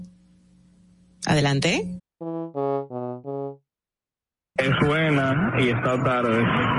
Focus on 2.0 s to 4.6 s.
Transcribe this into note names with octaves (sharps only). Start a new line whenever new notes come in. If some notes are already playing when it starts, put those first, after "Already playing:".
E3
C#3
B2
C#3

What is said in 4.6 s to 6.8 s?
Es buena y está tarde.